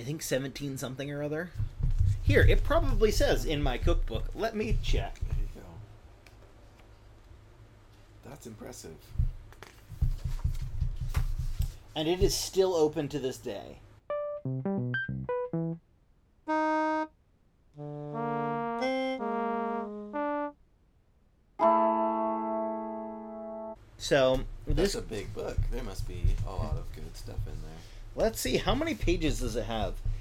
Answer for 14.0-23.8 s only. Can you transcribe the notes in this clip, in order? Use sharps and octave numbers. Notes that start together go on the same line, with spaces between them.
D5
C3
G3
B2
G6
C2
B4
E3
D#4
D3
A#3
C4
G#3 A#3
D4
A3 E4 G#4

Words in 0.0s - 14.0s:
think 17 something or other. Here, it probably says in my cookbook. Let me check. There you go. That's impressive. And it is still open to this day.